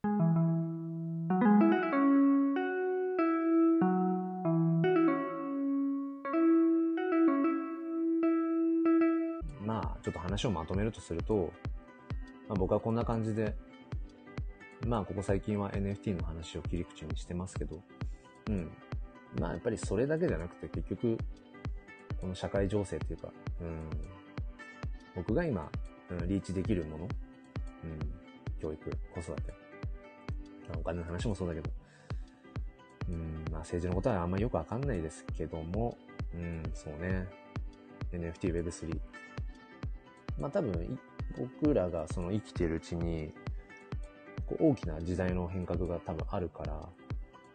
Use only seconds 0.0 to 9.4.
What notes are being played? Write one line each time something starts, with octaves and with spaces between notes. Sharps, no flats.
G#3
E3
E3
F#3
B3
G#3
E4
F#4
E4
C#4
F#4
E4
F#3
E3
F#4
E4
C#4
C#4
E4
F#4
E4
C#4
E4
E4
E4
E4